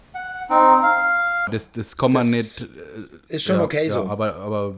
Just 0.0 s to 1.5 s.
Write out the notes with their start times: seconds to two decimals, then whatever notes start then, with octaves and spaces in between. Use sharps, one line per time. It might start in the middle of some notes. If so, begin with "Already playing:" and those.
0.15 F#5
0.50 C4 D#4
0.83 F5